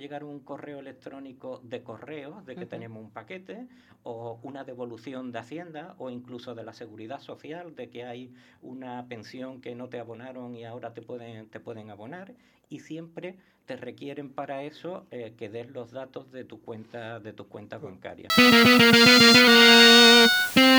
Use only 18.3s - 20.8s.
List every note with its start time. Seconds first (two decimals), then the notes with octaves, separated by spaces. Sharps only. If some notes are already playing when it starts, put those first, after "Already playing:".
Already playing: E5
18.38 B3
18.52 A#3
18.66 B3
18.79 A#3
18.93 A#3 F5
19.06 B3
19.20 A#3
19.34 B3
19.47 A#3 F#5
20.57 C4